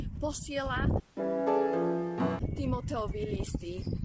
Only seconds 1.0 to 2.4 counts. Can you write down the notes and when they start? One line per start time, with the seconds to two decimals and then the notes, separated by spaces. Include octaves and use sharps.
1.17 E3 G3 C#4
1.46 G#4 A4 D5
1.73 F3
2.18 F#2 B2 E3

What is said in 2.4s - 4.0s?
Timoteovi listy,